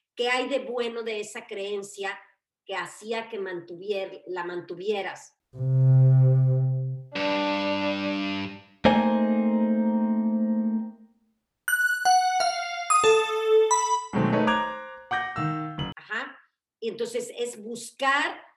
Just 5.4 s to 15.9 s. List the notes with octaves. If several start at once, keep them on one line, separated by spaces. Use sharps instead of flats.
C3
G2 D4
A3 A#3 C4 D#4 C5 G#5
F#6
F#5
F5
D#6
A4
B5
B2 D#3 F#3 G#3 A3 C4
A3 D#4 A#4 B4 C#5 D#5
C5 A#5 D6 F#6 G#6 F7
F#5 D6 G6 A#6
D#3 F5 E6
F#1 F#7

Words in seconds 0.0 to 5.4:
¿Qué hay de bueno de esa creencia que hacía que mantuvier, la mantuvieras?